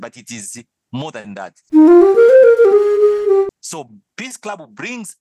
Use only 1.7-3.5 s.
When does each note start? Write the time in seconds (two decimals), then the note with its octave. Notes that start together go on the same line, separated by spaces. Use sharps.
1.73 D#4
1.88 F4
2.01 G4
2.16 A#4
2.29 C5
2.43 A#4
2.57 A#4
2.65 G4
2.72 G#4
2.99 G#4
3.28 G4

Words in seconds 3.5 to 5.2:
So Peace Club brings